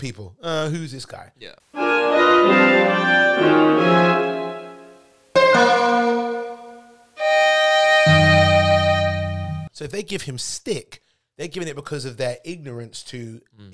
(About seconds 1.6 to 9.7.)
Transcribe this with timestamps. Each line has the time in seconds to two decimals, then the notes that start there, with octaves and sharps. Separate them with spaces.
1.75 D4 F4 A#4 G#5
2.12 F4 B4 D#5
2.43 F3 G3 C4 D4 F5 A5
2.88 D5 G5
3.37 D#3 C#4 F4 F#4
3.78 F3 G#4 E5 G#5
5.35 C5
5.54 A#3
7.20 D#5 G5
8.06 F#2 D#3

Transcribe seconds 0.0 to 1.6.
people, uh, "Who's this guy?" Yeah.